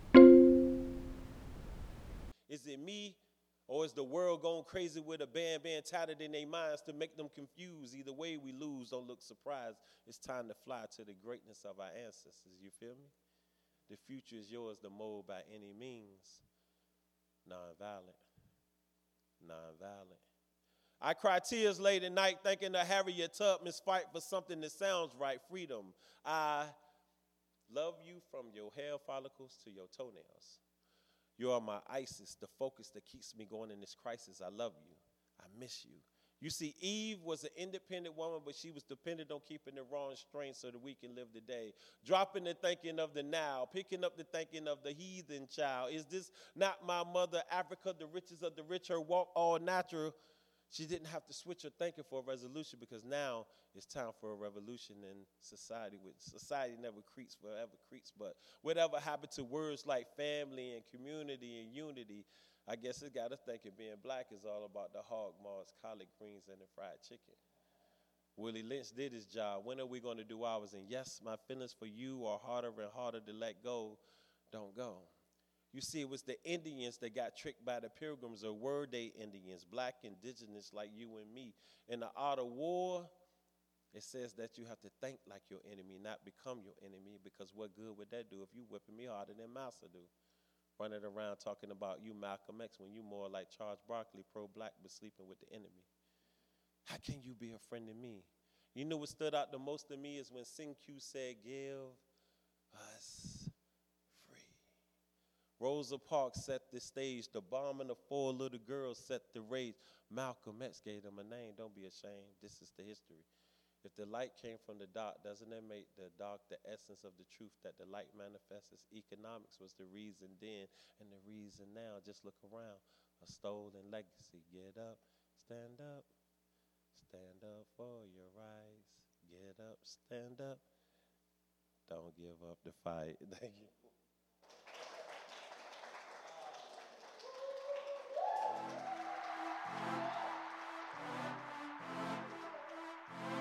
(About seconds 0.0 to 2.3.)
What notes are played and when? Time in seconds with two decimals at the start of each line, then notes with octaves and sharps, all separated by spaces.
0.15 C4 F4 C5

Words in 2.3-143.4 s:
Is it me or is the world going crazy with a band being tattered in their minds to make them confused? Either way, we lose. Don't look surprised. It's time to fly to the greatness of our ancestors. You feel me? The future is yours to mold by any means. Nonviolent. Nonviolent. I cry tears late at night thinking of Harriet Tubman's fight for something that sounds right freedom. I Love you from your hair follicles to your toenails. You are my Isis, the focus that keeps me going in this crisis. I love you. I miss you. You see, Eve was an independent woman, but she was dependent on keeping the wrong strength so that we can live the day. Dropping the thinking of the now, picking up the thinking of the heathen child. Is this not my mother, Africa, the riches of the rich, her walk all natural? She didn't have to switch her thinking for a resolution because now it's time for a revolution in society. With society never creeps forever creeps, but whatever happened to words like family and community and unity, I guess it got us thinking being black is all about the hog maws, collard greens, and the fried chicken. Willie Lynch did his job. When are we going to do ours? And yes, my feelings for you are harder and harder to let go. Don't go. You see, it was the Indians that got tricked by the pilgrims, or were they Indians, black, indigenous like you and me. In the art of war, it says that you have to think like your enemy, not become your enemy, because what good would that do if you whipping me harder than Massa do? Running around talking about you, Malcolm X, when you more like Charles Barkley, pro-black, but sleeping with the enemy. How can you be a friend to me? You know what stood out the most to me is when Sing Q said, give us Rosa Parks set the stage. The bomb and the four little girls set the rage. Malcolm X gave them a name. Don't be ashamed. This is the history. If the light came from the dark, doesn't that make the dark the essence of the truth that the light manifests? Economics was the reason then and the reason now. Just look around. A stolen legacy. Get up, stand up, stand up for your rights. Get up, stand up. Don't give up the fight. Thank you.